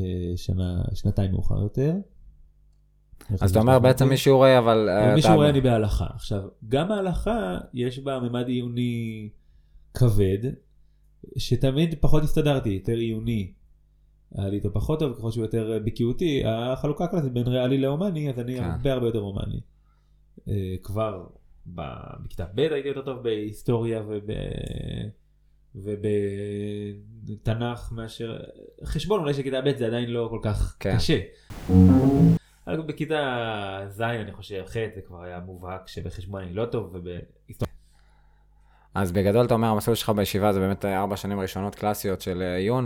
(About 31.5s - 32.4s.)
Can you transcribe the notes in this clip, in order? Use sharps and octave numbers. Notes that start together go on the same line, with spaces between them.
F#2
C3
C#3
A1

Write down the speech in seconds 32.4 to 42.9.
אבל בכיתה ז' אני חושב ח' זה כבר היה מובהק שבחשבון אני לא טוב ובהיסטוריה. אז בגדול אתה אומר המסלול שלך בישיבה זה באמת ארבע שנים ראשונות קלאסיות של עיון